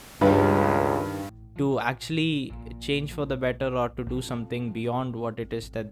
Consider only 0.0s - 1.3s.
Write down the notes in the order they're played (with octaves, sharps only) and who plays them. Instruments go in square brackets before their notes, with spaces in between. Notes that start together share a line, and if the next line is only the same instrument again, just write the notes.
[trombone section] C#2 [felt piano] G2 B4 [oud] D#3 G3 G4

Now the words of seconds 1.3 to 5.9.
to actually change for the better or to do something beyond what it is that